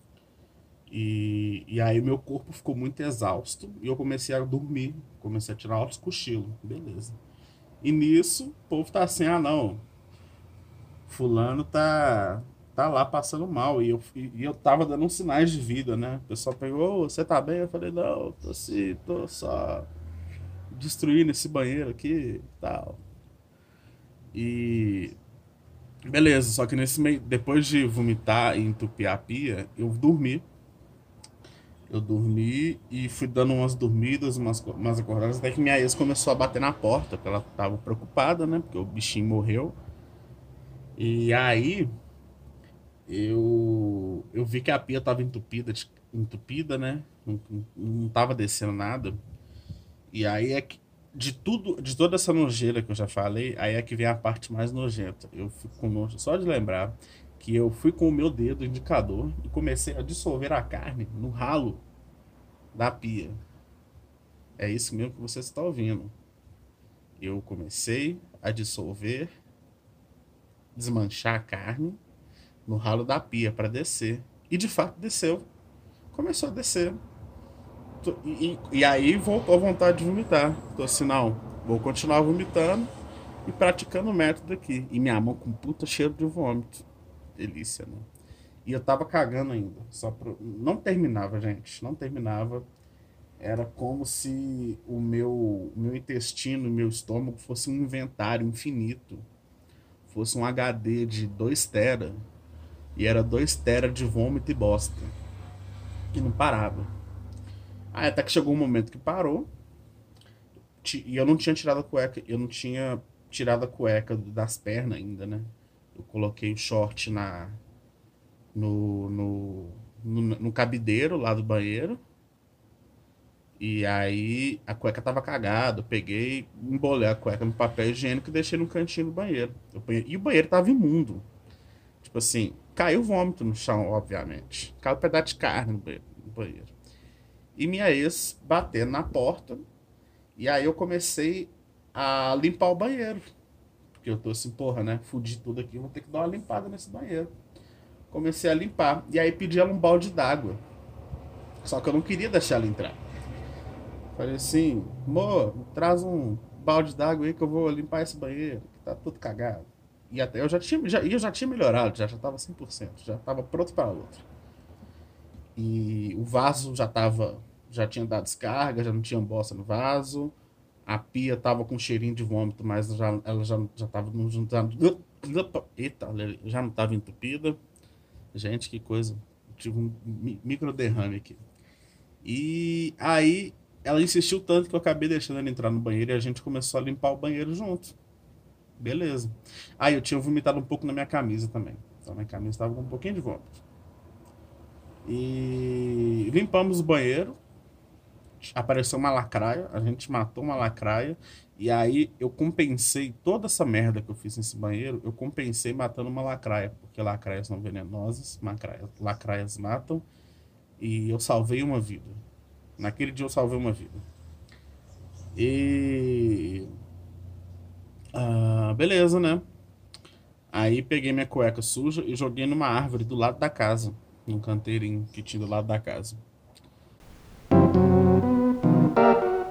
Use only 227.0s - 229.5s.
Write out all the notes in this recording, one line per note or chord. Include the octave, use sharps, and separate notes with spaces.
F#2 C#3 F3 G3 C4 E4
F#2 C3 F#3
B3
B2 D#3 F3
A#3 G4 A#4 D5 E5 F5
F#4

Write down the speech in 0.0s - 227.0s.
E, e aí meu corpo ficou muito exausto e eu comecei a dormir. Comecei a tirar altos cochilos. Beleza. E nisso, o povo tá assim, ah não, fulano tá, tá lá passando mal. E eu, e eu tava dando sinais de vida, né? O pessoal pegou, você tá bem? Eu falei, não, tô assim, tô só destruindo esse banheiro aqui e tal. E beleza, só que nesse meio, depois de vomitar e entupir a pia, eu dormi eu dormi e fui dando umas dormidas, umas, umas acordadas, até que minha ex começou a bater na porta, porque ela tava preocupada, né? Porque o bichinho morreu. E aí eu eu vi que a pia tava entupida, entupida, né? Não, não tava descendo nada. E aí é que de tudo, de toda essa nojeira que eu já falei, aí é que vem a parte mais nojenta. Eu fico com nojo só de lembrar que eu fui com o meu dedo indicador e comecei a dissolver a carne no ralo da pia. É isso mesmo que você está ouvindo. Eu comecei a dissolver, desmanchar a carne no ralo da pia para descer. E de fato desceu. Começou a descer. E, e, e, aí voltou a vontade de vomitar. Tô assim, não, vou continuar vomitando e praticando o método aqui. E minha mão com puta cheiro de vômito delícia, né? E eu tava cagando ainda. Só pro... Não terminava, gente. Não terminava. Era como se o meu, meu intestino, meu estômago fosse um inventário infinito. Fosse um HD de 2 tera. E era 2 tera de vômito e bosta. E não parava. Aí até que chegou um momento que parou. E eu não tinha tirado a cueca. Eu não tinha tirado a cueca das pernas ainda, né? eu coloquei o short na no, no, no, no cabideiro lá do banheiro. E aí a cueca tava cagada. Eu peguei, embolei a cueca no papel higiênico e deixei no cantinho do banheiro. e o banheiro tava imundo. Tipo assim, caiu vômito no chão, obviamente. Caiu um pedaço de carne no banheiro. E minha ex batendo na porta. E aí eu comecei a limpar o banheiro. Porque eu tô assim, porra, né? Fudi tudo aqui, vou ter que dar uma limpada nesse banheiro. Comecei a limpar. E aí pedi ela um balde d'água. Só que eu não queria deixar ela entrar. Falei assim, amor, traz um balde d'água aí que eu vou limpar esse banheiro, que tá tudo cagado. E até eu já tinha, já, eu já tinha melhorado, já, já tava 100%, já tava pronto para outra. E o vaso já tava, já tinha dado descarga, já não tinha bosta no vaso. A pia tava com cheirinho de vômito, mas já, ela já, já tava. Já, eita, já não tava entupida. Gente, que coisa. Tive um micro derrame aqui. E aí ela insistiu tanto que eu acabei deixando ela entrar no banheiro e a gente começou a limpar o banheiro junto. Beleza. Aí eu tinha vomitado um pouco na minha camisa também. Então minha camisa estava com um pouquinho de vômito. E limpamos o banheiro apareceu uma lacraia, a gente matou uma lacraia, e aí eu compensei toda essa merda que eu fiz nesse banheiro, eu compensei matando uma lacraia, porque lacraias são venenosas, lacraias, lacraias matam, e eu salvei uma vida. Naquele dia eu salvei uma vida. E beleza, né? Aí peguei minha cueca suja e joguei numa árvore do lado da casa. Num canteirinho que tinha do lado da casa.